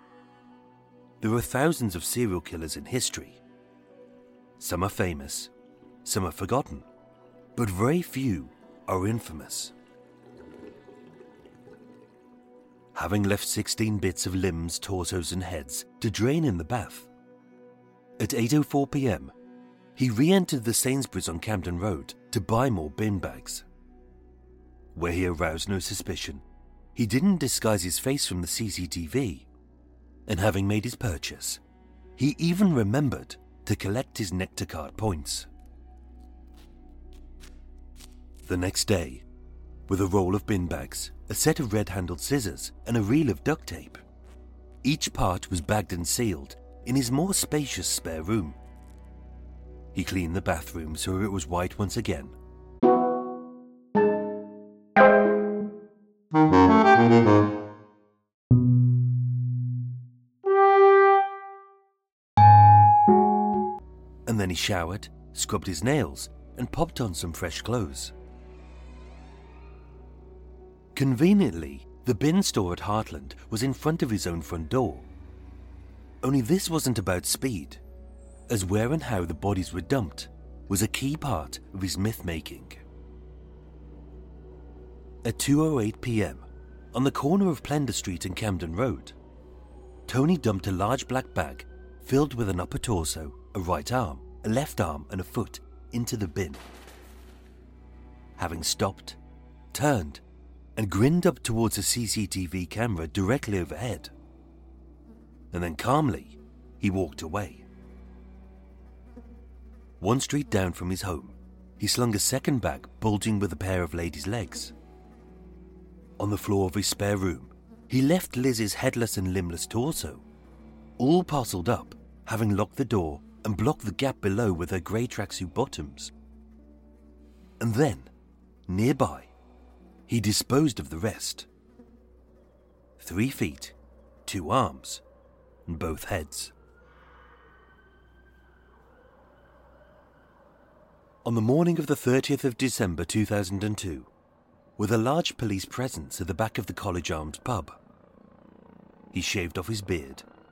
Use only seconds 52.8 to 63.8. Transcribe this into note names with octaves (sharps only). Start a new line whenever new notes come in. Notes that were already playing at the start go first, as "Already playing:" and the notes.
B3 E4 F#4
G#3 A5
G#3 C5 E5 G5
E4
D#3
F#2
A3
G4
A#2
A#2
G#2
B2
G4
G#2 G#5
G#3 F#4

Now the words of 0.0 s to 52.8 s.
There are thousands of serial killers in history. Some are famous, some are forgotten, but very few are infamous. Having left 16 bits of limbs, torsos, and heads to drain in the bath, at 8.04 pm, he re entered the Sainsbury's on Camden Road to buy more bin bags. Where he aroused no suspicion, he didn't disguise his face from the CCTV, and having made his purchase, he even remembered to collect his Nectar card points. The next day, with a roll of bin bags, a set of red handled scissors, and a reel of duct tape, each part was bagged and sealed in his more spacious spare room. He cleaned the bathroom so it was white once again,